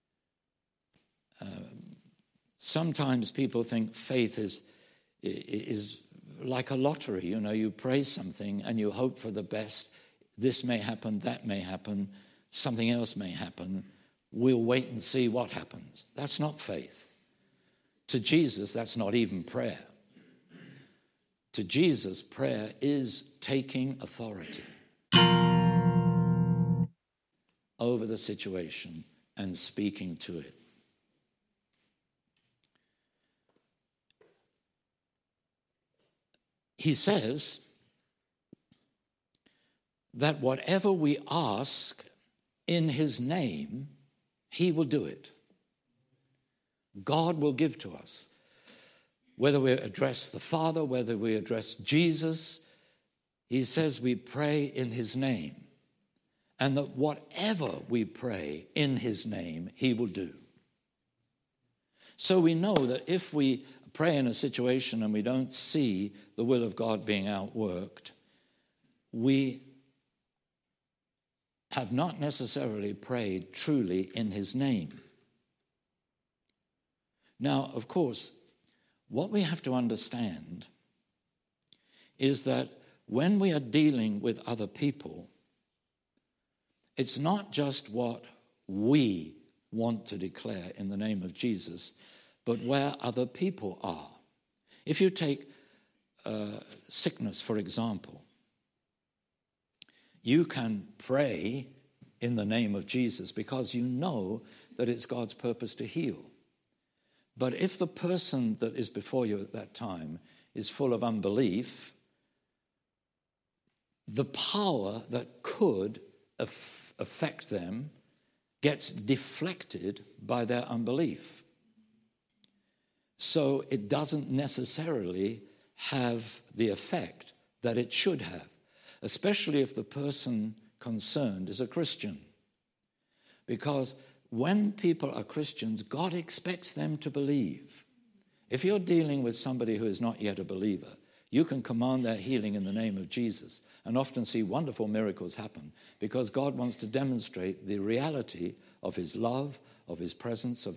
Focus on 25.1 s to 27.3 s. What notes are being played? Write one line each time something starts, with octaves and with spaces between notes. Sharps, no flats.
B1 E2 F3 F4 A#4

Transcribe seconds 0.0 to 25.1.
Um, sometimes people think faith is, is like a lottery. You know, you pray something and you hope for the best. This may happen, that may happen, something else may happen. We'll wait and see what happens. That's not faith. To Jesus, that's not even prayer. To Jesus, prayer is taking authority